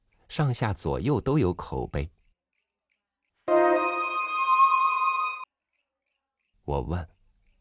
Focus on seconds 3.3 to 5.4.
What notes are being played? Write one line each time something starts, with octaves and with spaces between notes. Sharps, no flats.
D#4 F4 C5 D#5
C6 D#6